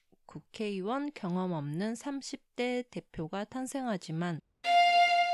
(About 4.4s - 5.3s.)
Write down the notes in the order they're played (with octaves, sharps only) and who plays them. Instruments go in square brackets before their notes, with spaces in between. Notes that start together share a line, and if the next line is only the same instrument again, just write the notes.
[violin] F5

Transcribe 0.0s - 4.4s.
국회의원 경험 없는 30대 대표가 탄생하지만